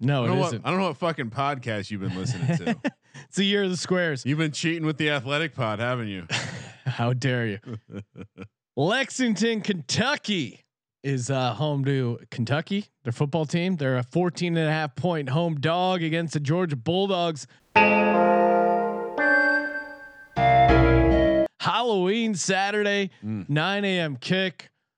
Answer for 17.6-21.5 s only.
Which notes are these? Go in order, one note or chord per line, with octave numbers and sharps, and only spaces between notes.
F2 G#3 A5
F3 A#4
C#4 D4 G6
C2 F5
B1 C#4 E4 G#4 A#4
D2
G3 D#5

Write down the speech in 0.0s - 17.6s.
No, I don't it know isn't. What, I don't know what fucking podcast you've been listening to. it's the year of the squares. you've been cheating with the athletic pod, haven't you? How dare you? Lexington, Kentucky is uh, home to Kentucky, their football team. They're a 14 and a half point home dog against the Georgia Bulldogs.